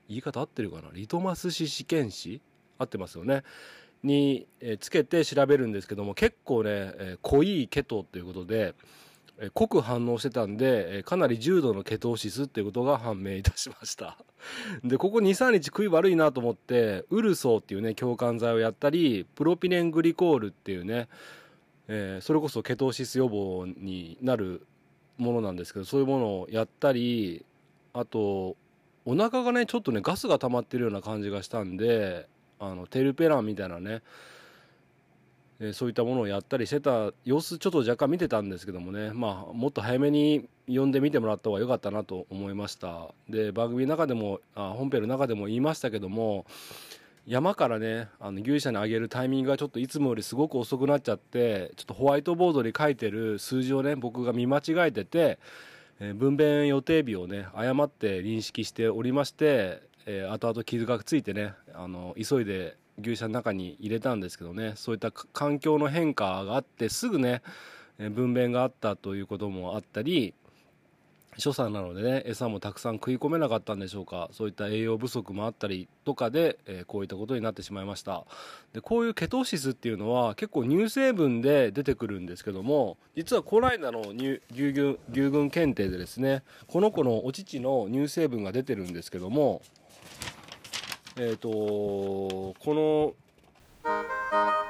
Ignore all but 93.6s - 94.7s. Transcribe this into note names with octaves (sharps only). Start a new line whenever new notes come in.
G#3 D#4 A#4
C5
G#3 D#4 D#5
D#5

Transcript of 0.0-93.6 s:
言い方合ってるかな？リトマス紙試験紙？合ってますよね。に、つけて調べるんですけども、結構ね、え濃いケトということで、濃く反応してたんで、えかなり重度のケトーシスっていうことが判明いたしました。で、ここ2、3日食い悪いなと思って、ウルソーっていうね、強姦剤をやったり、プロピネングリコールっていうね、えーそれこそケトーシス予防になるものなんですけど、そういうものをやったり、あと、お腹がね、ちょっとね、ガスが溜まってるような感じがしたんで、あの、テルペランみたいなね、えそういったものをやったりしてた様子ちょっと若干見てたんですけどもね、まあ、もっと早めに呼んでみてもらった方が良かったなと思いました。で、番組の中でも、あ本編の中でも言いましたけども、山からね、あの、牛舎に上げるタイミングがちょっといつもよりすごく遅くなっちゃって、ちょっとホワイトボードに書いてる数字をね、僕が見間違えてて、えー分娩予定日をね、誤って認識しておりまして、えー後々傷がついてね、あの、急いで牛舎の中に入れたんですけどね、そういった環境の変化があって、すぐね、え分娩があったということもあったり、所作なのでね、餌もたくさん食い込めなかったんでしょうか。そういった栄養不足もあったりとかで、えこういったことになってしまいました。で、こういうケトーシスっていうのは結構乳成分で出てくるんですけども、実はこの間の乳牛、牛群検定でですね、この子のお乳の乳成分が出てるんですけども、えっ、と、この、